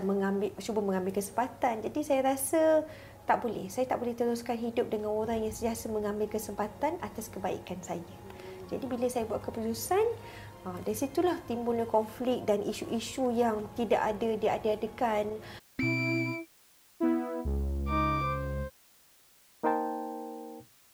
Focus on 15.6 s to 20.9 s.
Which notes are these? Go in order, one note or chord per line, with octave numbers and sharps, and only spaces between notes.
B2 C4 E4 D7
B3 E4
C#2
D#4 D6
C5
A#3 D#4 A#4 C5 G5 A5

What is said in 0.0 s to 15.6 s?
mengambil cuba mengambil kesempatan. Jadi saya rasa tak boleh. Saya tak boleh teruskan hidup dengan orang yang sentiasa mengambil kesempatan atas kebaikan saya. Jadi bila saya buat keputusan, uh, dari situlah timbulnya konflik dan isu-isu yang tidak ada diada-adakan,